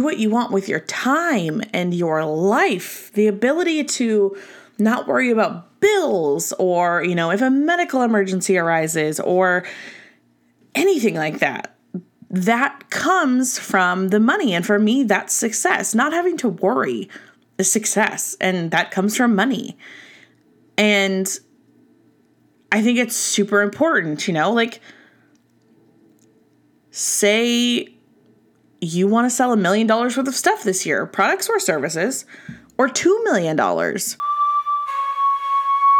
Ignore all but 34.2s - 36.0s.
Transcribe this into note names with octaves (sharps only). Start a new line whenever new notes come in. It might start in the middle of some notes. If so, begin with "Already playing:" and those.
Already playing: D6
C#6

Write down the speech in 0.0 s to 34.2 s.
what you want with your time and your life, the ability to not worry about bills or, you know, if a medical emergency arises or anything like that. That comes from the money. And for me, that's success. Not having to worry is success. And that comes from money. And I think it's super important, you know, like say you want to sell a million dollars worth of stuff this year, products or services, or $2 million.